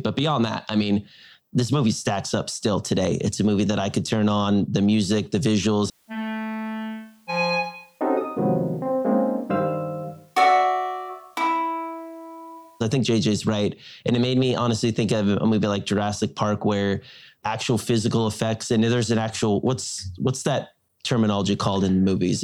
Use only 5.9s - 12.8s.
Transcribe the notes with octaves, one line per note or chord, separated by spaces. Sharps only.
A3
F3 G#5
C4 C#4 D#4 F#4 G4 A4
D#6
G#2 C3 D#3 F3 F#3 B3
C4
G#3 A#3 C4 C#4 D#4
G2 D#3 G3 C5 F5 E6
F#4 D5 E5
E4